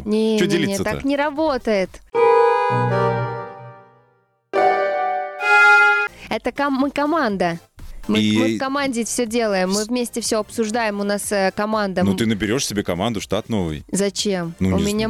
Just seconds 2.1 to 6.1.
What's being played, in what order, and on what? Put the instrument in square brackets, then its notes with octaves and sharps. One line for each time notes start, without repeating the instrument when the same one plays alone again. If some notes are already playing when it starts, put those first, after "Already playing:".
[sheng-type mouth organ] G#4 B4 [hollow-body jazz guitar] A#4
[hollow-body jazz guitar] B1
[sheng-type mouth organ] G4 A#4 D5
[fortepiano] G4 D5 F#5
[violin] G#4 G#5 [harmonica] F6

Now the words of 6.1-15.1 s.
Это ком- мы команда. Мы, И- мы в команде все делаем, мы вместе все обсуждаем, у нас э, команда. Ну, ты наберешь себе команду, штат новый. Зачем? Ну, у меня знаю.